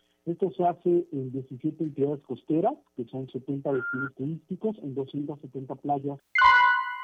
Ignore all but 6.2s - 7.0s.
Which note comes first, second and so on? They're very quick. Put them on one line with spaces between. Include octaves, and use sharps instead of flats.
C7 F#6 C6 B5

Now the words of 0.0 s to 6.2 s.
Esto se hace en 17 entidades costeras, que son 70 destinos turísticos, en 270 playas